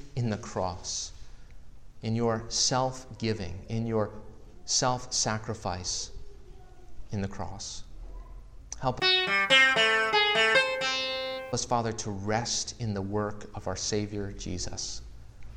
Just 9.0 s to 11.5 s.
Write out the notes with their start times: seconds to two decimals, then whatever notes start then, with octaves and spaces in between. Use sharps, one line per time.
9.02 F#4
9.27 G3
9.50 C4
9.76 A3
10.13 G#4
10.35 A3
10.55 C5
10.81 C4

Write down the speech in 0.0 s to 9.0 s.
in the cross, in your self giving, in your self sacrifice in the cross. Help